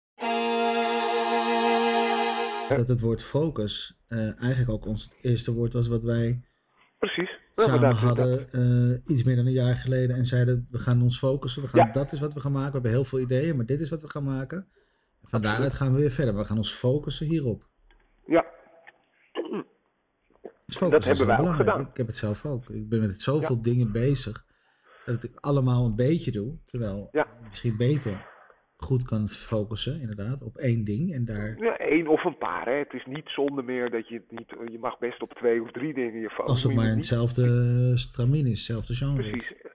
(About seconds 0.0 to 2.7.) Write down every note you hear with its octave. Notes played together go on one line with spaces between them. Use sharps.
A#3 F4 G#4 F5
G5